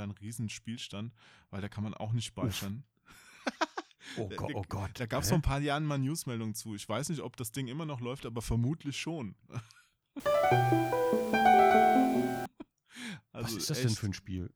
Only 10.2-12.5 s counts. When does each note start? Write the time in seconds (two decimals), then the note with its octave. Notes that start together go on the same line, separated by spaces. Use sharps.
10.26 D5
10.34 E5
10.43 F#5
10.51 B2 G5
10.72 E4
10.92 B4
11.13 A3
11.33 A3 G5
11.45 F#5
11.54 G4 E5
11.71 A3 F#5
11.95 C4
12.15 B2